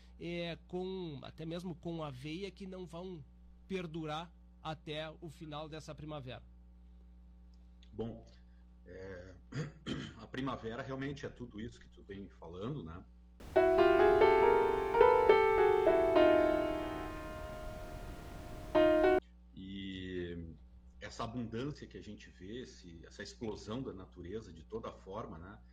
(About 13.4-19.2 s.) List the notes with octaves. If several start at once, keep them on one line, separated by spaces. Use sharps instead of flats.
E4 F#4
F4 G4
F#4 G#4
G4 A4
G#4 A#4
A#4
A4 B4
G4 A4
F#4 G#4
E4 F#4
D#4 F4
D#4 F4
F#4